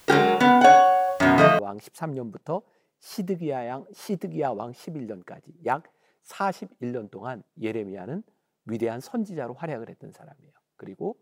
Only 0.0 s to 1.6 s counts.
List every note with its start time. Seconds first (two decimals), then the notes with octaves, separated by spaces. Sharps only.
0.08 F#3 G#3 G4 A#4
0.40 B3
0.61 C#5 F#5
1.20 F#2 B2
1.38 F3 A3 D#5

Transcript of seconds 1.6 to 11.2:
왕 13년부터 시드기야 양 시드기야 왕 11년까지 약 41년 동안 예레미야는 위대한 선지자로 활약을 했던 사람이에요. 그리고